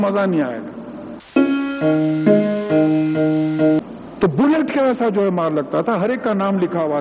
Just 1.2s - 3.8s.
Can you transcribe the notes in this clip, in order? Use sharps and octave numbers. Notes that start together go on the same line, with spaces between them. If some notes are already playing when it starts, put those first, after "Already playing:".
C#4
D#3
G#3
D#3
D#3
D#3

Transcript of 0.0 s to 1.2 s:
مزہ نہیں آئے گا